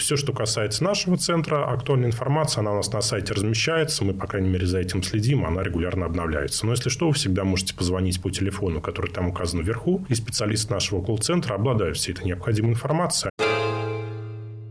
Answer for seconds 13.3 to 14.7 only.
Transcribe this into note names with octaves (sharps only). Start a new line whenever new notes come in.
A2 G#4 C5 D5 F5 G5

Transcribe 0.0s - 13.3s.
Все, что касается нашего центра, актуальная информация, она у нас на сайте размещается. Мы, по крайней мере, за этим следим, она регулярно обновляется. Но если что, вы всегда можете позвонить по телефону, который там указан вверху, и специалисты нашего колл-центра обладают всей этой необходимой информацией.